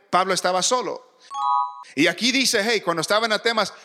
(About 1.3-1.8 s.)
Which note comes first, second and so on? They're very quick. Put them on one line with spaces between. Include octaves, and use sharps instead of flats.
C#6 G#5 D#6 B5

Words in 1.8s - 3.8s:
Y aquí dice, hey, cuando estaba en Atenas,